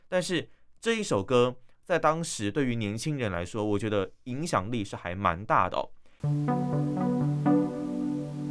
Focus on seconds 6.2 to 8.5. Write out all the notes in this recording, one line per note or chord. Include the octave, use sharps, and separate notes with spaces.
D3
F#3 B3
D3
F#3 B3
D3
F#3 B3 D4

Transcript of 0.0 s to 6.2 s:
但是这一首歌在当时对于年轻人来说，我觉得影响力是还蛮大的哦。